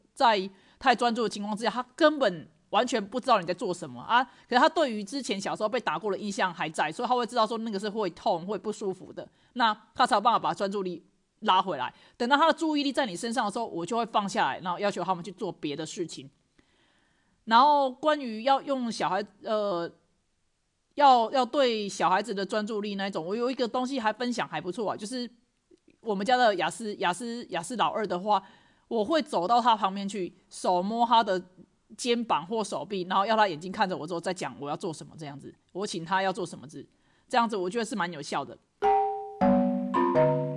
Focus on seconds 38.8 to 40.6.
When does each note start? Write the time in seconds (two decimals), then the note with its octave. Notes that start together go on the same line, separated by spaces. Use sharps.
38.82 G#4 G5 A#5
39.41 F#3 G3 B3 C#5 F#5
39.94 C4 F4 B5 C6
40.15 D3 C4 D#5 A#5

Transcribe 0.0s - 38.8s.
在太专注的情况之下，他根本完全不知道你在做什么啊。可是他对于之前小时候被打过的印象还在，所以他会知道说那个是会痛、会不舒服的。那他才有办法把专注力拉回来。等到他的注意力在你身上的时候，我就会放下来，然后要求他们去做别的事情。然后关于要用小孩，呃，要要对小孩子的专注力那一种，我有一个东西还分享还不错啊，就是我们家的雅思雅思雅思老二的话，我会走到他旁边去，手摸他的肩膀或手臂，然后要他眼睛看着我之后再讲我要做什么这样子，我请他要做什么字，这样子我觉得是蛮有效的。